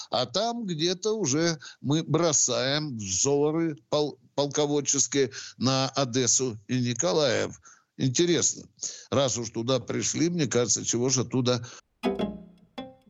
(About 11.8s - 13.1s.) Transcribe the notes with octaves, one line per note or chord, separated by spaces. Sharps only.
C2 C3 B3 G#5 B5 D#6
A#1 G#3
C4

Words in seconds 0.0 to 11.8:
А там где-то уже мы бросаем взоры пол полководческие на Одессу и Николаев. Интересно. Раз уж туда пришли, мне кажется, чего же туда